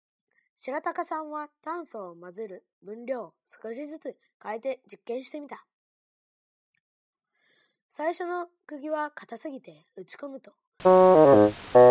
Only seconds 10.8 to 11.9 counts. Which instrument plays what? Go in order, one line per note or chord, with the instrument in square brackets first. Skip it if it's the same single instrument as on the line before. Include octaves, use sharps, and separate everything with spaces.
[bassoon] F#3
D#3
C#3
G#2
B2